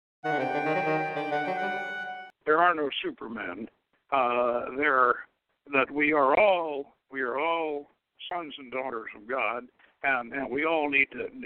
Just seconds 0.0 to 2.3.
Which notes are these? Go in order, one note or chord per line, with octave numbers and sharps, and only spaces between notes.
D#3 F#5
D3
C3 G5
D3
D#3
F#3
D#3
D3 G5
D3 F#5
F#3 G5
F#5
G3